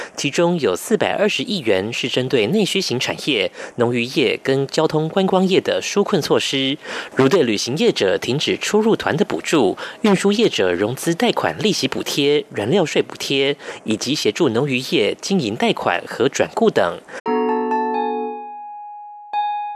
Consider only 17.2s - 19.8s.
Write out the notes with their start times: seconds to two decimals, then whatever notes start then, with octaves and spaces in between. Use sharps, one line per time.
17.26 B3 D4 F#4 A4 A#5
17.49 A5
17.71 A5
17.94 G#5
19.33 G#5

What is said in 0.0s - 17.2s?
其中有四百二十亿元是针对内需型产业、农渔业跟交通观光业的纾困措施，如对旅行业者停止出入团的补助、运输业者融资贷款利息补贴、燃料税补贴，以及协助农渔业经营贷款和转雇等。